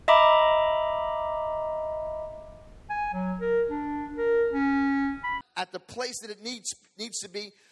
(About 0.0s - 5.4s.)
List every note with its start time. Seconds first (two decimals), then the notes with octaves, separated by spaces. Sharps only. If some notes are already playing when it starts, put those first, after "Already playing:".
0.08 D#5 E5 A#5 B5 D6
2.90 G#5
3.13 F#3
3.41 A#4
3.69 D4
4.17 A#4
4.53 C#4
5.24 B5